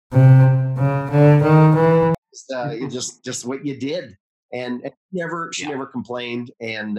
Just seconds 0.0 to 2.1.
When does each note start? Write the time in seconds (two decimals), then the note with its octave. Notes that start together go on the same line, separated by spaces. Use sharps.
0.13 C3
0.77 C#3
1.10 D3
1.42 D#3
1.75 E3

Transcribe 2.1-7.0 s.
just, uh, just just what you did. And, and never, she yeah. never complained. And